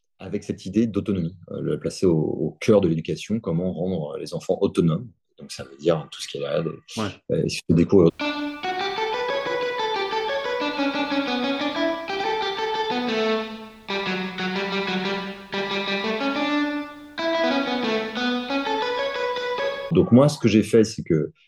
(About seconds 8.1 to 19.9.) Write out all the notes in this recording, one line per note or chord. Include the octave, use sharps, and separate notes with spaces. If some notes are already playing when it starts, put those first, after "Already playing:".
D4
F#4
G4
A4
B4
C#5
B4
B4
A4
G4
A4
C#5
B4
D4
C#4
D4
C#4
B3
C#4
D4
E4
G4
G4
A4
G4
A4
A4
B3
A3
G3
F#3
F#3
G3
G3
F#3
G3
G3
G3
G3
A3
C#4
D4
E4
E4
B3
C#4
B3
A3
B3
C#4
A4
B4
C#5
B4
B4
C#5